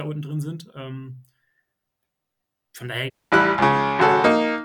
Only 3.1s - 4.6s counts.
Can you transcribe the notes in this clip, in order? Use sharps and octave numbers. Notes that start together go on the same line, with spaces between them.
A1 G3 E4 F#6
C#2 C#3
G#1 C#3 F#4 A4
A#3 D#4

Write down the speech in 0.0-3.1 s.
da unten drin sind. Ähm, von daher